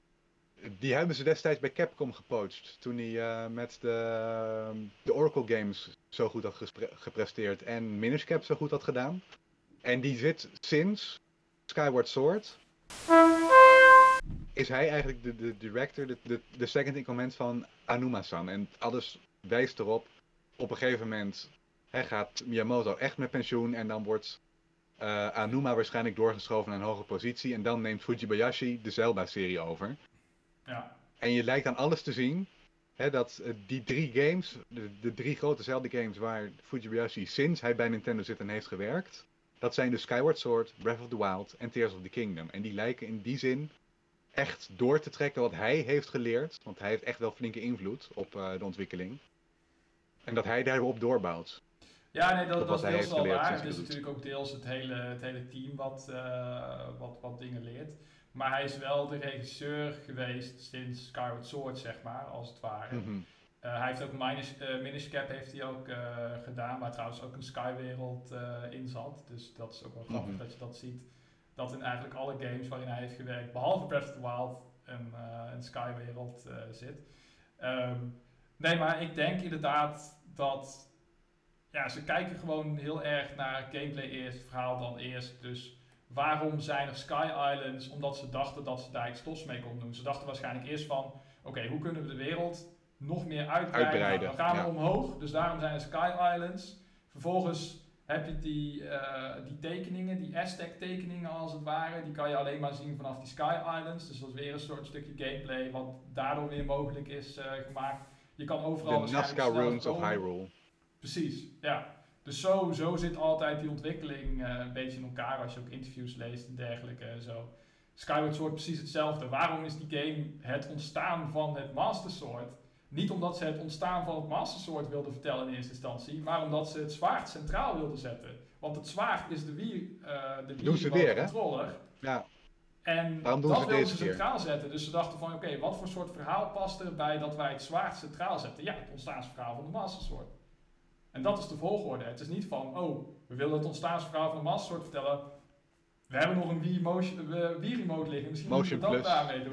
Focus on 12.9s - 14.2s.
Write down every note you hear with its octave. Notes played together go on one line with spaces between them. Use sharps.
E4
C5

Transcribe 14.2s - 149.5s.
Is hij eigenlijk de, de director, de, de, de second in command van Anuma-san. En alles wijst erop. Op een gegeven moment gaat Miyamoto echt met pensioen. En dan wordt uh, Anuma waarschijnlijk doorgeschoven naar een hoge positie. En dan neemt Fujibayashi de Zelda-serie over. Ja. En je lijkt aan alles te zien hè, dat uh, die drie games, de, de drie grote Zelda-games waar Fujibayashi sinds hij bij Nintendo zit en heeft gewerkt, dat zijn dus Skyward Sword, Breath of the Wild en Tears of the Kingdom. En die lijken in die zin echt door te trekken wat hij heeft geleerd, want hij heeft echt wel flinke invloed op uh, de ontwikkeling. En dat hij daarop doorbouwt. Ja, nee, dat, dat is deels wel waar. Het is natuurlijk ook deels het hele, het hele team wat, uh, wat, wat dingen leert. Maar hij is wel de regisseur geweest sinds Skyward Sword, zeg maar, als het ware. Mm -hmm. uh, hij heeft ook uh, Minish Cap heeft hij ook uh, gedaan, waar trouwens ook een Skywereld in zat. Dus dat is ook wel grappig mm -hmm. dat je dat ziet. Dat in eigenlijk alle games waarin hij heeft gewerkt, behalve Breath of the Wild, een, een Skywereld zit. Um, nee, maar ik denk inderdaad dat ja, ze kijken gewoon heel erg naar gameplay eerst, verhaal dan eerst. Dus waarom zijn er Sky Islands? Omdat ze dachten dat ze daar iets tofs mee konden doen. Ze dachten waarschijnlijk eerst van, oké, hoe kunnen we de wereld nog meer uitbreiden? uitbreiden dan gaan we omhoog, dus daarom zijn er Sky Islands. Vervolgens heb je die, uh, die tekeningen, die Aztec tekeningen als het ware, die kan je alleen maar zien vanaf die Sky Islands. Dus dat is weer een soort stukje gameplay wat daardoor weer mogelijk is uh, gemaakt. Je kan overal... De Nazca Ruins of Hyrule. Precies, ja. Dus zo, zo zit altijd die ontwikkeling uh, een beetje in elkaar als je ook interviews leest en dergelijke. En zo. Skyward Sword precies hetzelfde. Waarom is die game het ontstaan van het Master Sword? Niet omdat ze het ontstaan van het Master Sword wilden vertellen in eerste instantie, maar omdat ze het zwaard centraal wilden zetten. Want het zwaard is de Wii, uh, de Doen ze weer, hè? controller. Ja, En Waarom doen dat ze wilden ze keer? centraal zetten. Dus ze dachten van, oké, wat voor soort verhaal past erbij dat wij het zwaard centraal zetten? Ja, het ontstaansverhaal van de Master Sword. En dat is de volgorde. Het is niet van, oh, we willen het ontstaansverhaal van de Master Sword vertellen. We hebben nog een Wii, motion, Wii Remote liggen, misschien Motion moeten we dat daarmee doen.